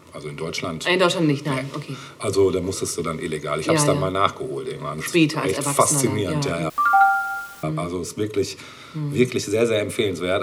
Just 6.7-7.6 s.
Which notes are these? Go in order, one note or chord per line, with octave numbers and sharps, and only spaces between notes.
D6
F6
G5
F6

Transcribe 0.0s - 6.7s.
Also in Deutschland. In Deutschland nicht, nein. Okay. Also da musstest du dann illegal. Ich habe es Ja, dann ja. mal nachgeholt irgendwann. Später echt faszinierend, ja, ja.